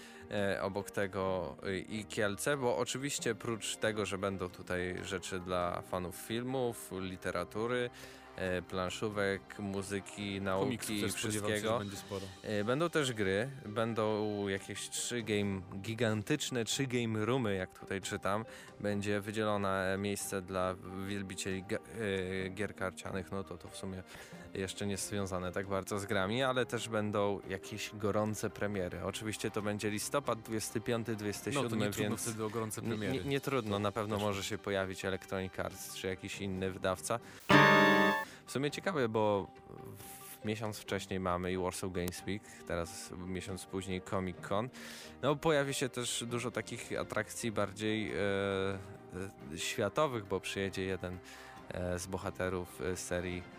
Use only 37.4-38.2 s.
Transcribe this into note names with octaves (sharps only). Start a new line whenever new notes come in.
G#2 D3 G3 G#3 D#4 C#5 A5